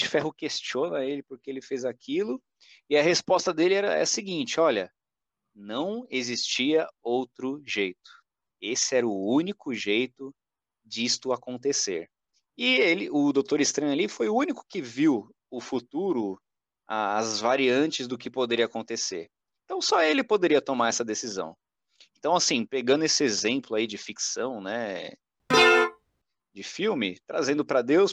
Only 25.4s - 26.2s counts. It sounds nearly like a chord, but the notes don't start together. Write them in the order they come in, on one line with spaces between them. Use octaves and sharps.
B3 A4 F4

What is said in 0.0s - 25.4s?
de Ferro questiona ele porque ele fez aquilo, e a resposta dele era é a seguinte: olha, não existia outro jeito. Esse era o único jeito disto acontecer. E ele, o Doutor Estranho ali, foi o único que viu o futuro, as variantes do que poderia acontecer. Então só ele poderia tomar essa decisão. Então assim, pegando esse exemplo aí de ficção, né,